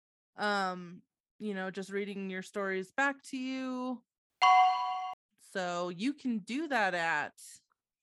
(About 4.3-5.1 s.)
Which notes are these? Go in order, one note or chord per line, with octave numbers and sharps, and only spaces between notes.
F#5 B5 C#6